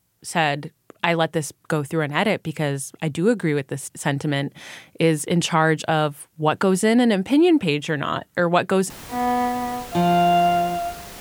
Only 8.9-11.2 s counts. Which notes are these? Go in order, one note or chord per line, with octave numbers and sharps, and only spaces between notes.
B3
F3 F5